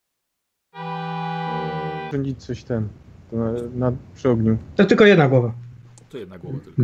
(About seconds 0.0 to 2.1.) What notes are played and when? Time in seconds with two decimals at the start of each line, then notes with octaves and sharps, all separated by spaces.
0.75 E3 G4 B4
1.46 D#2